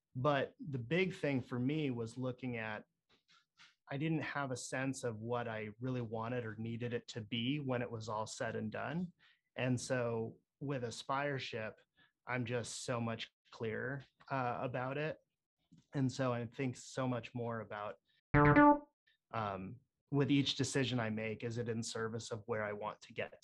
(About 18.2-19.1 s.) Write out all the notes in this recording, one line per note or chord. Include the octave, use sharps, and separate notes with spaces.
D3
D3
D4